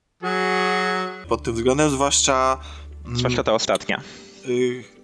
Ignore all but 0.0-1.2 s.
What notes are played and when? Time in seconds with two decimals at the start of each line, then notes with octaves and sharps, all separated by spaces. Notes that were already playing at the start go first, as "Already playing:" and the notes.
0.23 F#3 F#4 G#4